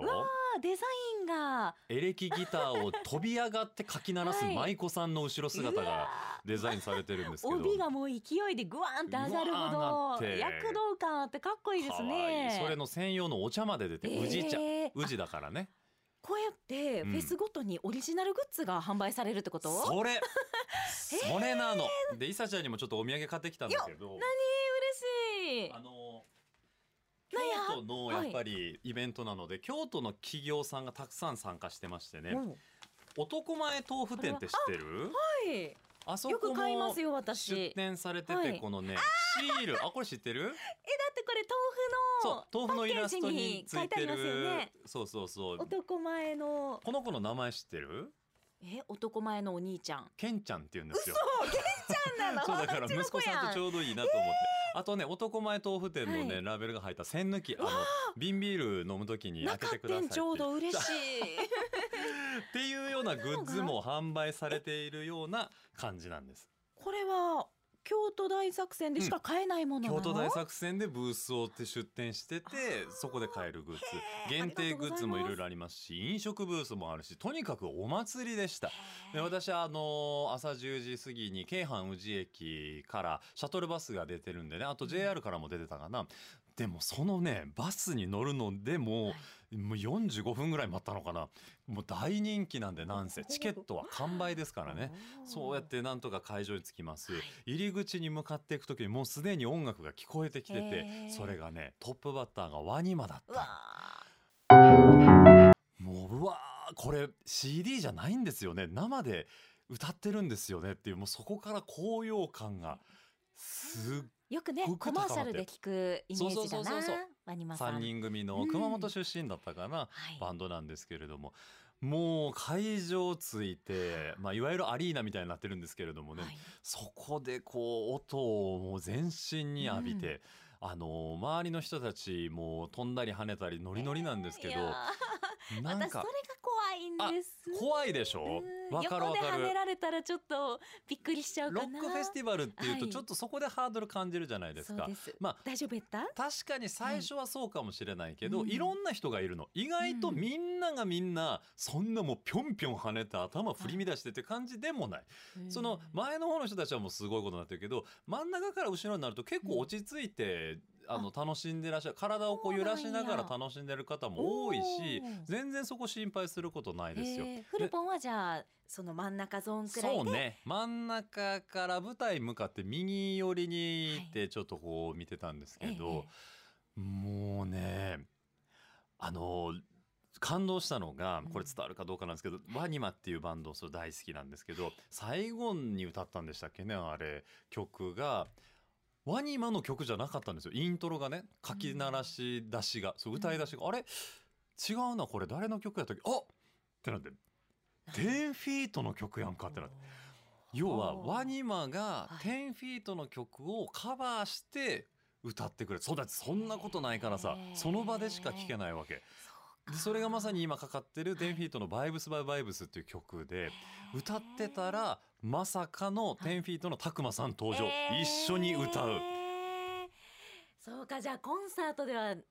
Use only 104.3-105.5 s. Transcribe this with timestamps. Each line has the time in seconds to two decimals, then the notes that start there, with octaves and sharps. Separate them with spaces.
104.50 C3 F#5
104.70 E2
104.88 D3
105.07 F#2
105.26 F#3 E5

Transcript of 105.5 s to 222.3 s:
もううわーこれ CD じゃないんですよね。生で歌ってるんですよねっていうもうそこから高揚感が すっーよくねコマーシャルで聞くイメージだそうそうそうそう3人組の熊本出身だったかな、はい。バンドなんですけれども。もう会場着いて、まあ、いわゆるアリーナみたいになってるんですけれどもね、はい。そこでこう音をもう全身に浴びて、あの周りの人たちも飛んだり跳ねたりノリノリなんですけど、いやー。なん私それがいんです。怖いでしょ？うん。わかるわかる。横で跳ねられたらちょっとびっくりしちゃうロかな。ックフェスティバルっていうはいとちょっとそこでハードル感じるじゃないですか。そうです、まあ大丈夫やった？確かに最初はそうかもしれないけど、うん。いろんな人がいるの。意外とみんながみんなそんなもうぴょんぴょん跳ねて頭振り乱してって感じでもない、その前の方の人たちはもうすごいことになってるけど真ん中から後ろになると結構落ち着いて、あの楽しんでらっしゃる。体をこう揺らしながら楽しんでる方も多いし全然そこ心配することないですよ。えー。フルポンはじゃあその真ん中ゾーンくらいで。そうね。真ん中から舞台向かって右寄りに行ってちょっとこう見てたんですけど、もうねあの感動したのがこれ伝わるかどうかなんですけど、ワニマっていうバンドそれ大好きなんですけど最後に歌ったんでしたっけねあれ。曲がワニマの曲じゃなかったんですよ。イントロがね書き鳴らし出しが、そう歌い出しが、あれ？違うなこれ。誰の曲やったっけ？あっ！ってなって 10フィートの曲やんかってなって。要はワニマがはい。10フィートの曲をカバーして 歌ってくれる。そうだってそんなことないからさその場でしか聴けないわけ。で それがまさに今かかってる10フィートの「バイブス・バイ・バイブス」っていう曲で 歌ってたらまさかの10フィートのたくまさん登場。えー。一緒に歌う。そうかじゃあコンサートでは